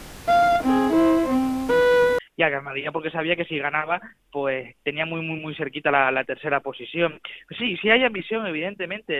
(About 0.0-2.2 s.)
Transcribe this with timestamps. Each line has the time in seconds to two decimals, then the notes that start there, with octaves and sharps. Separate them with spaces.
0.28 F5
0.64 C4 G#4
0.93 E4 C5
1.29 C4
1.69 B4